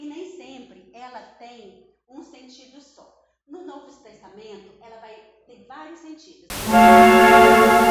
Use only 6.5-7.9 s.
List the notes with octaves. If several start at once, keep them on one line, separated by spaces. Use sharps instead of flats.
A3 A#3 F#4 A4 C#5 F5